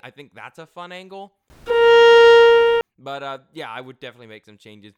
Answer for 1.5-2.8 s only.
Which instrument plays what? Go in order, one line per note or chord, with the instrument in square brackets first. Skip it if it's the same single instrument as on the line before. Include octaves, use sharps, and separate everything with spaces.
[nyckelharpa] A#4